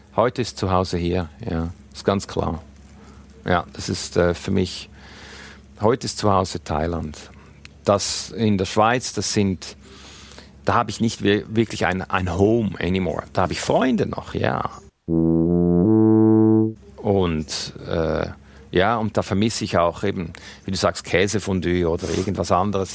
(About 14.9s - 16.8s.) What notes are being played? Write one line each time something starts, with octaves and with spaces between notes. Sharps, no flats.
E2
F2
A2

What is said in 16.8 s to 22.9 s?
Und äh, ja, und da vermisse ich auch eben, wie du sagst, Käsefondue oder irgendwas anderes.